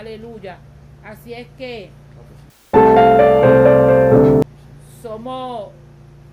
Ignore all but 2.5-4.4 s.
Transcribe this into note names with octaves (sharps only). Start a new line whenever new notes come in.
C2 C3 A3 A5
F5
D5
C2 C3 A3 C5
D5
C5
D2 C3 G3 D4 A4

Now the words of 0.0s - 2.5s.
aleluya. Así es que